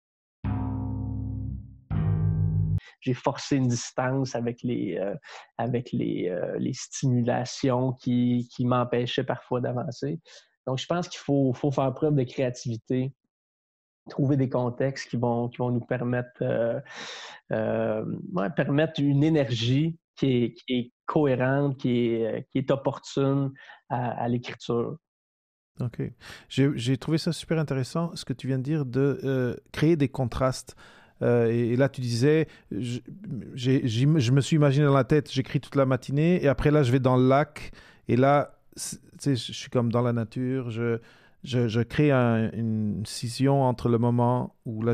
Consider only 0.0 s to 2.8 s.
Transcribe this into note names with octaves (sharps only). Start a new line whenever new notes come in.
C2 G#2
G#1 G2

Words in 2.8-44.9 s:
j'ai forcé une distance avec les, avec les, les stimulations qui, qui m'empêchaient parfois d'avancer. Donc, je pense qu'il faut, faut faire preuve de créativité, trouver des contextes qui vont, qui vont nous permettre, ouais, permettre une énergie qui est, cohérente, qui est, est opportune à, l'écriture. Ok. J'ai trouvé ça super intéressant, ce que tu viens de dire, de euh, créer des contrastes. Euh, et, là, tu disais, je, me suis imaginé dans la tête, j'écris toute la matinée, et après là, je vais dans le lac, et là, je suis comme dans la nature, je crée une scission entre le moment où là,